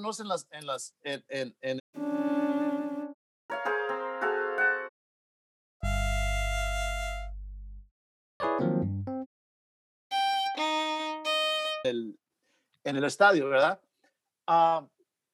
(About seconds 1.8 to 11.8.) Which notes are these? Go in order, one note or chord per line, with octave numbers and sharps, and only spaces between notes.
C#4 D4
A#4 C#5 F5
G#4 A#4 C5 F5
C4
F#4 G#4 A4 F5
F#5 A5
G1 E5 F5
E4 G#4 B4 C#5 D5
D#3 F3 F#3 A#3 C4
G2
C4
G5
D#4
D#5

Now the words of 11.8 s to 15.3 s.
el, en el estadio, ¿verdad? Ah,